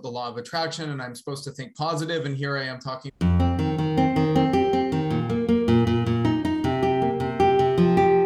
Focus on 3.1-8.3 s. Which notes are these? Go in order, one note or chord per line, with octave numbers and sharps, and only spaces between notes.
F2
C4
D#3
D#3
C4
D#3
C4
G4
C4
D#3
A#2
A#3
A#3
A#2
A#2
A#2
D#4
D#4
C3
G4
A#3
C3
G4
C3
F3
G4